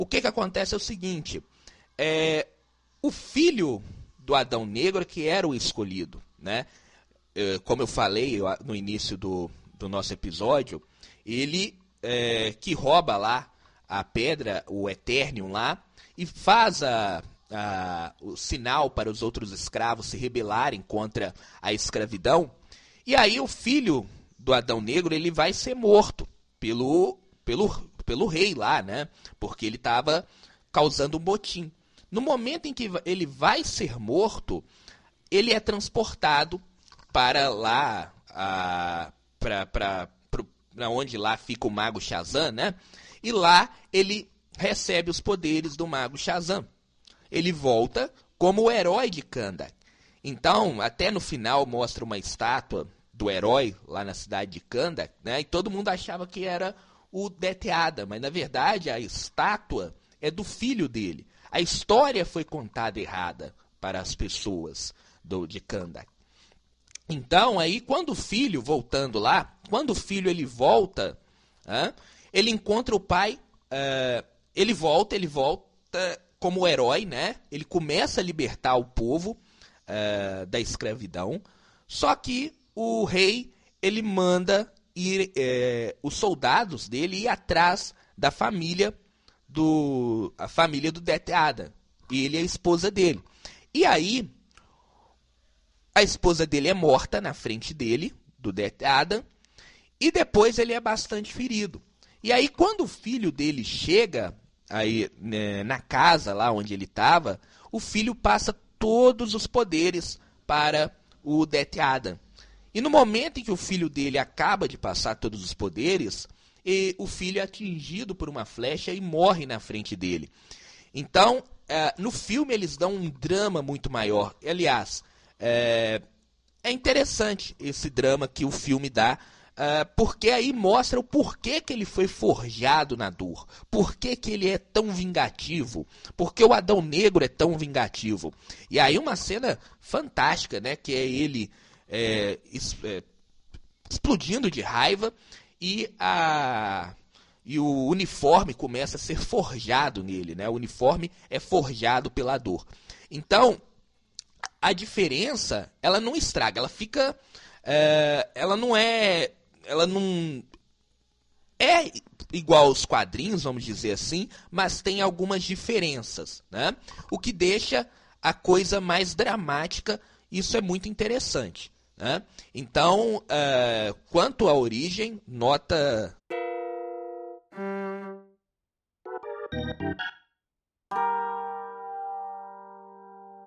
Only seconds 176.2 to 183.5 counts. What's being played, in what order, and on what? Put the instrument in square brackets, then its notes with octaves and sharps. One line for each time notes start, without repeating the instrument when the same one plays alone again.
[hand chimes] F4 A#4 B4 F5
[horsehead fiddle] G3
[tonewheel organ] F#4 A4 B4
G#4 A#4 D5
D#2 A#2 B3 D#4 G5 A#6
F#2 D3 E4 G4 G5 A#5
F#5 G#5 A#5 F6 F#6 G#6
[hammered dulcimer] G3 A#4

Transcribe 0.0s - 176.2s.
que, que acontece é o seguinte: é, o filho do Adão Negro que era o escolhido, né? É, como eu falei no início do, do nosso episódio, ele é, que rouba lá a pedra, o Eternium lá, e faz a, a, o sinal para os outros escravos se rebelarem contra a escravidão. E aí o filho do Adão Negro ele vai ser morto pelo, pelo, pelo rei lá, né? Porque ele estava causando um botim. No momento em que ele vai ser morto, ele é transportado para lá, para onde lá fica o mago Shazam, né? E lá ele recebe os poderes do mago Shazam. Ele volta como o herói de Kandak. Então, até no final mostra uma estátua do herói lá na cidade de Kanda, né? E todo mundo achava que era o Deteada, mas na verdade a estátua é do filho dele. A história foi contada errada para as pessoas do, de Kanda. Então, aí, quando o filho, voltando lá, quando o filho ele volta, ele encontra o pai, uh, ele volta, ele volta como herói, né? Ele começa a libertar o povo uh, da escravidão. Só que o rei ele manda ir, é, os soldados dele ir atrás da família do a família do Deteada. Ele e a esposa dele. E aí a esposa dele é morta na frente dele, do Death Adam, e depois ele é bastante ferido. E aí, quando o filho dele chega aí né, na casa lá onde ele estava, o filho passa todos os poderes para o Death Adam. E no momento em que o filho dele acaba de passar todos os poderes, o filho é atingido por uma flecha e morre na frente dele. Então, é, no filme eles dão um drama muito maior. Aliás, é, é interessante esse drama que o filme dá, Uh, porque aí mostra o porquê que ele foi forjado na dor, por que ele é tão vingativo, porque o Adão Negro é tão vingativo. E aí uma cena fantástica, né, que é ele é, é, explodindo de raiva e a e o uniforme começa a ser forjado nele, né? O uniforme é forjado pela dor. Então, a diferença, ela não estraga, ela fica, é, ela não é, ela não é igual aos quadrinhos, vamos dizer assim, mas tem algumas diferenças, né? O que deixa a coisa mais dramática, isso é muito interessante. Né? Então, uh, quanto à origem, nota,